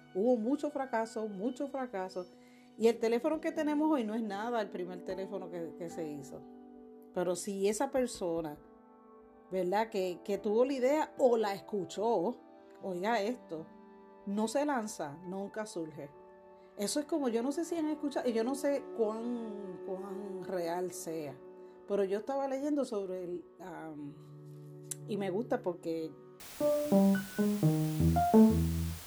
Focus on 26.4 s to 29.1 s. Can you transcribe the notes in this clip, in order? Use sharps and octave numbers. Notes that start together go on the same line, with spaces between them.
D4
G3
F#6
G#3
D#3
E2
F5
A3
E2